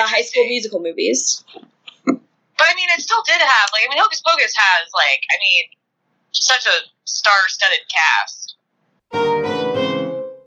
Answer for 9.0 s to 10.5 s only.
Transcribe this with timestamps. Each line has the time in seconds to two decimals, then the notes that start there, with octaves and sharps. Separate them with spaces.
9.13 D#2 D3 G3 A#3 D#4 A#4
9.44 C#3 E3 A3 D4 F#4 B4
9.74 C#3 E3 G#3 C4 C5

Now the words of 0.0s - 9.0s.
High School Musical movies. But I mean, it still did have, like, I mean, Hocus Pocus has, like, I mean, such a star studded cast.